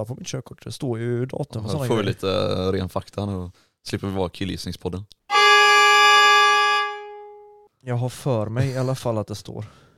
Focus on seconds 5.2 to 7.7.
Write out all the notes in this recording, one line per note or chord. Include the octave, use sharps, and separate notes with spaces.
G#4 D6